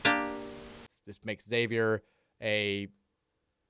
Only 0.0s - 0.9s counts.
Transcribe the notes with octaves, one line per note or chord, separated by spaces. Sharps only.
A#3 D4 G4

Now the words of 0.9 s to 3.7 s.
this makes Xavier a